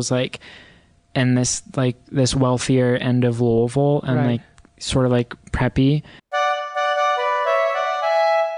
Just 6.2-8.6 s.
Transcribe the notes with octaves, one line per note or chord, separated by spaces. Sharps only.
D5 F#5
D5 F#5
D5 F#5
B4 D5
C#5 E5
E5
D5 F#5
E5 G#5